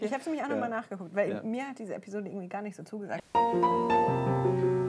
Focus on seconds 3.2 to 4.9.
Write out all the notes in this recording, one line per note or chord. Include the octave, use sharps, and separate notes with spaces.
A#3 A#5
F3
B5
A#3
A#3 A5
C3
C3
F#3
F#3